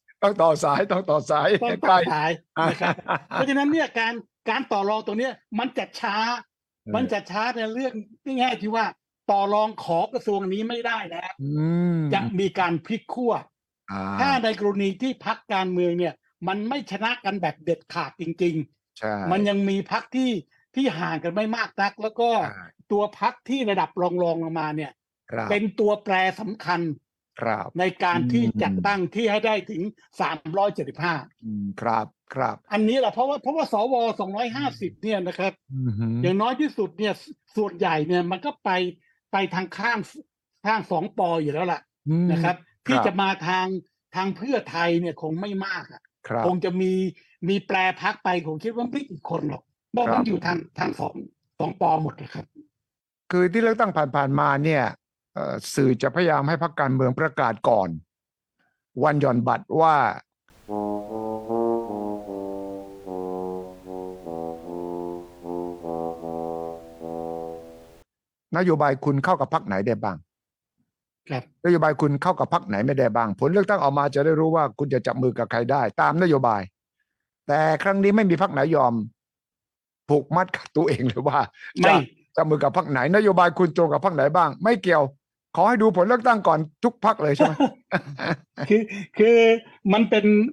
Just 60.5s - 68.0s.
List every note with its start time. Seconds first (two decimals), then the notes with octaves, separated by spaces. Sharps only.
60.69 G#2
61.08 A2
61.48 A#2
61.87 G#2
62.27 G2
63.05 F#2
63.84 F#2
64.24 E2
64.63 F2
65.43 F2
65.82 E2
66.21 E2
67.01 E2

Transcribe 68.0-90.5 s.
นโยบายคุณเข้ากับพรรคไหนได้บ้างครับนโยบายคุณเข้ากับพรรคไหนไม่ได้บ้าง ผลเลือกตั้งออกมาจะได้รู้ว่าคุณจะจับมือกับใครได้ ตามนโยบายแต่ครั้งนี้ไม่มีพรรคไหนยอมผูกมัดกับตัวเองเลยว่าไม่จะจับมือกับพรรคไหน นโยบายคุณตรงกับพรรคไหนบ้าง ไม่เกี่ยวขอให้ดูผลเลือกตั้งก่อนทุกพรรคเลยใช่ไหมคือคือมันเป็น